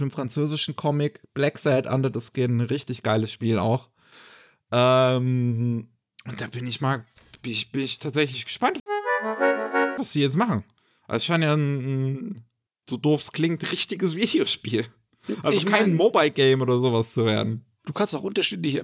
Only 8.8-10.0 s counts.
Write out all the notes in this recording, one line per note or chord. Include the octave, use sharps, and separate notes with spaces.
G#4
B4 D5
A3
C#4 F#4 A#4 C#5
A3
C#4 F#4 A#4 C#5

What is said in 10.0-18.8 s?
was sie jetzt machen. Also es scheint ja ein, so doof es klingt, richtiges Videospiel. Also ich kein Mobile Game oder sowas zu werden du kannst auch unterschiedliche